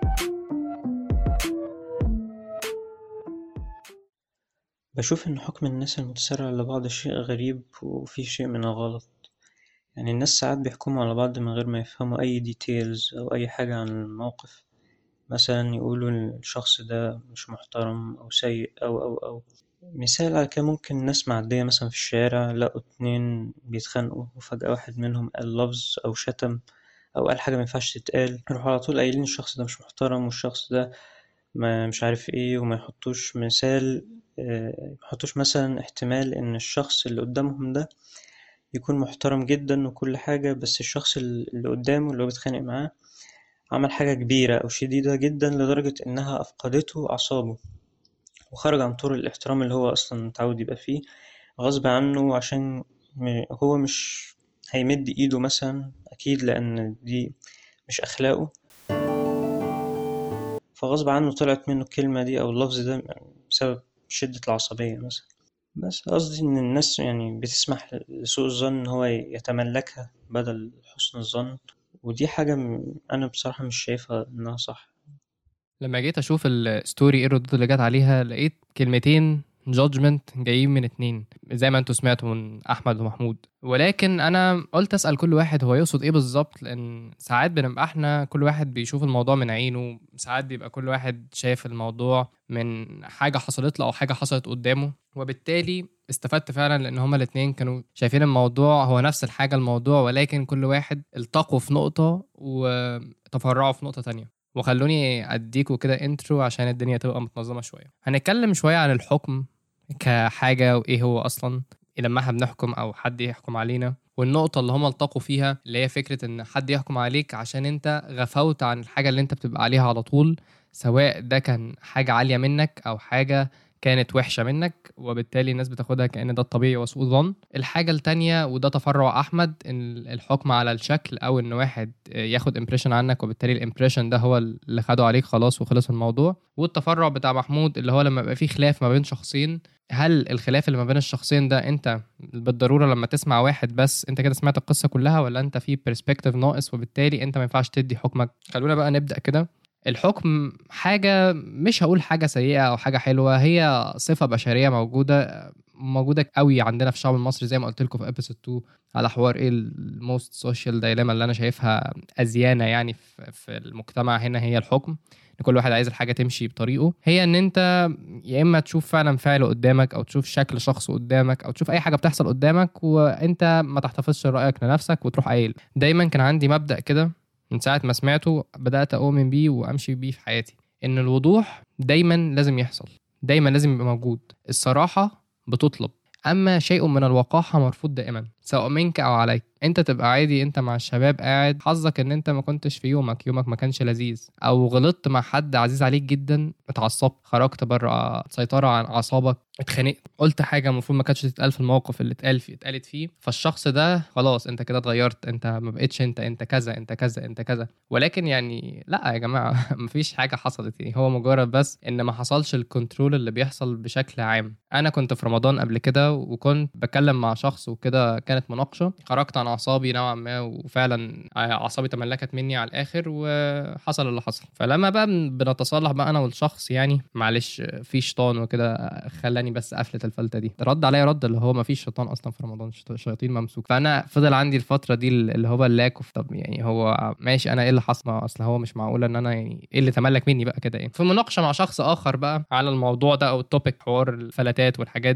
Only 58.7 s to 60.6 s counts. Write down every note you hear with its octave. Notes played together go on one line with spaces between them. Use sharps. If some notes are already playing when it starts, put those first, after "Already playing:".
E2 D3 A3 D4 D5
G5
A5
E5
E2 D3 A3 D4 G5
G5
A2 A3 D4 A4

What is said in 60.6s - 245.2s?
فغصب عنه طلعت منه الكلمة دي أو اللفظ ده بسبب شدة العصبية مثلا. بس قصدي إن الناس يعني بتسمح لسوء الظن إن هو يتملكها بدل حسن الظن. ودي حاجة أنا بصراحة مش شايفها إنها صح. لما جيت أشوف ال story إيه الردود اللي جت عليها لقيت كلمتين judgement جايين من اتنين زي ما أنتوا سمعتوا من أحمد ومحمود. ولكن أنا قلت أسأل كل واحد هو يقصد إيه بالظبط لأن ساعات بنبقى إحنا كل واحد بيشوف الموضوع من عينه ساعات بيبقى كل واحد شايف الموضوع من حاجة حصلت له أو حاجة حصلت قدامه. وبالتالي استفدت فعلا لأن هما الاتنين كانوا شايفين الموضوع هو نفس الحاجة الموضوع ولكن كل واحد التقوا في نقطة وتفرعوا في نقطة تانية. وخلوني أديكوا كده intro عشان الدنيا تبقى متنظمة شوية. هنتكلم شوية عن الحكم كحاجة وإيه هو أصلا؟ لما إحنا بنحكم أو حد يحكم علينا. والنقطة اللي هم التقوا فيها اللي هي فكرة إن حد يحكم عليك عشان أنت غفوت عن الحاجة اللي أنت بتبقى عليها على طول سواء ده كان حاجة عالية منك أو حاجة كانت وحشة منك وبالتالي الناس بتاخدها كأن ده الطبيعي وسوء ظن. الحاجة التانية وده تفرع أحمد إن الحكم على الشكل أو إن واحد ياخد impression عنك وبالتالي ال impression ده هو اللي خده عليك خلاص وخلص الموضوع. والتفرع بتاع محمود اللي هو لما يبقى فيه خلاف ما بين شخصين هل الخلاف اللي ما بين الشخصين ده أنت بالضرورة لما تسمع واحد بس أنت كده سمعت القصة كلها ولا أنت في perspective ناقص وبالتالي أنت ما ينفعش تدي حكمك؟ خلونا بقى نبدأ كده. الحكم حاجة مش هقول حاجة سيئة أو حاجة حلوة هي صفة بشرية موجودة موجودة قوي عندنا في الشعب المصري زي ما قلت لكم في episode 2 على حوار إيه ال most social dilemma اللي أنا شايفها أزيانة يعني في, المجتمع هنا هي الحكم. إن كل واحد عايز الحاجة تمشي بطريقه. هي إن أنت يا إما تشوف فعلا فعل قدامك أو تشوف شكل شخص قدامك أو تشوف أي حاجة بتحصل قدامك وأنت ما تحتفظش رأيك لنفسك وتروح قايل. دايما كان عندي مبدأ كده من ساعة ما سمعته بدأت أؤمن بيه وأمشي بيه في حياتي. إن الوضوح دايما لازم يحصل دايما لازم يبقى موجود. الصراحة بتطلب أما شيء من الوقاحة مرفوض دائما. سواء منك أو عليك. أنت تبقى عادي أنت مع الشباب قاعد. حظك إن أنت ما كنتش في يومك يومك ما كانش لذيذ. أو غلطت مع حد عزيز عليك جدا اتعصبت خرجت بره سيطرة عن أعصابك اتخانقت قلت حاجة المفروض ما كانتش تتقال في الموقف اللي اتقال فيه اتقالت فيه. فالشخص ده خلاص أنت كده اتغيرت. أنت ما بقتش أنت أنت كذا أنت كذا أنت كذا. ولكن يعني لا يا جماعة مفيش حاجة حصلت. يعني هو مجرد بس إن ما حصلش ال control اللي بيحصل بشكل عام. أنا كنت في رمضان قبل كده وكنت بكلم مع شخص وكده كانت مناقشة. خرجت عن أعصابي نوعا ما وفعلا أعصابي تملكت مني على الآخر وحصل اللي حصل. فلما بقى بنتصالح بقى أنا والشخص يعني معلش في شيطان وكده خلاني بس قفلت الفلتة دي. رد عليا رد اللي هو ما فيش شيطان أصلا في رمضان شياطين ممسوك. فأنا فضل عندي الفترة دي اللي هو ال lack of طب يعني هو ماشي أنا إيه اللي حصل؟ أصل هو مش معقول إن أنا يعني إيه اللي تملك مني بقى كده يعني. في مناقشة مع شخص آخر بقى على الموضوع ده أو ال topic حوار الفلاتات والحاجات